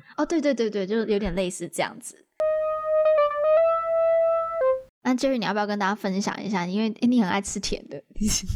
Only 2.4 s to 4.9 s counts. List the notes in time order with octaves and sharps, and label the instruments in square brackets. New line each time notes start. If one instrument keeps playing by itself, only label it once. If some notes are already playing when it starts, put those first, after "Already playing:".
Already playing: [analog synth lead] D#5
D#5
D5
D5
D#5
E5
C5